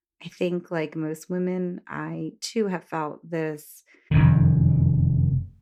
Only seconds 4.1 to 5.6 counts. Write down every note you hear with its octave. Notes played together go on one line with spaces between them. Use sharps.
F1 F#2 D#3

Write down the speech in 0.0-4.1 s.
I think like most women, I too have felt this